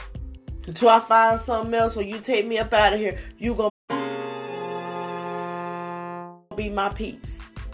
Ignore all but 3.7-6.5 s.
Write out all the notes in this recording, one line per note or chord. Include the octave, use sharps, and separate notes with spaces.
C3 A#3 C#4 G#4 A5
F3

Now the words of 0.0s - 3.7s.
Until I find something else or you take me up out of here, you to